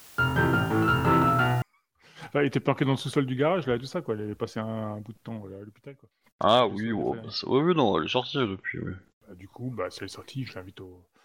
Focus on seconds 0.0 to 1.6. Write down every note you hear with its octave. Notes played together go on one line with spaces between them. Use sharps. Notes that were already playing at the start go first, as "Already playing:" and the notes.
F1 F6
F2 C3 E3 G6
A1 F6
A2 E3
E6
F1 F6
F2 C3 E3 E6
B1 E6
B2 F6